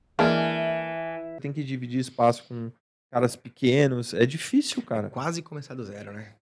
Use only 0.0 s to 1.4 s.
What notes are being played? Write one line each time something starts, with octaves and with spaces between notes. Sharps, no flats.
E3 G#3 A#3 D4 E5 A5 F6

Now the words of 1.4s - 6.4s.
tem que dividir espaço com caras pequenos, é difícil, cara. Quase começar do zero, né?